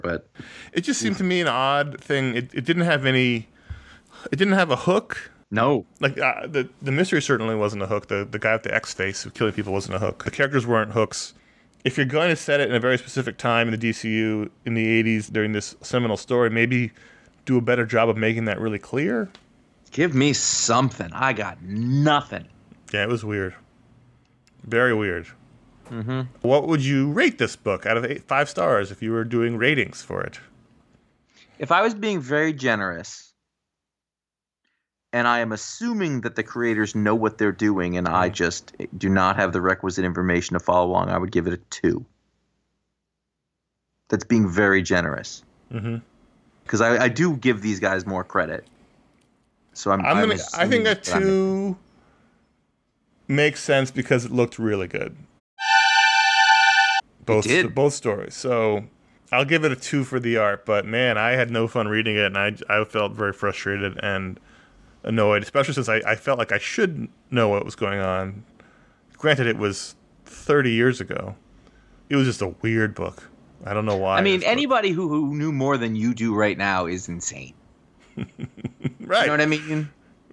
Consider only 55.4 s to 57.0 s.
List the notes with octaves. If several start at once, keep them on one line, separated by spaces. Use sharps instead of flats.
G5 A5 F#6